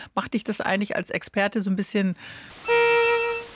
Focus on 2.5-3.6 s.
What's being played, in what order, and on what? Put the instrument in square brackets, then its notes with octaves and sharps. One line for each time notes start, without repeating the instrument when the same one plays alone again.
[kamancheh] A#4 E6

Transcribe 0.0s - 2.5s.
Macht dich das eigentlich als Experte so ein bisschen